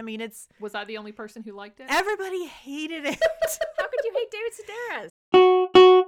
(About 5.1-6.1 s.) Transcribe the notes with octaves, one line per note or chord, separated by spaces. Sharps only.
F#4
F#4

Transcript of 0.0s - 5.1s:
I mean, it's Was I the only person who liked it? everybody hated it How could you hate David Sedaris?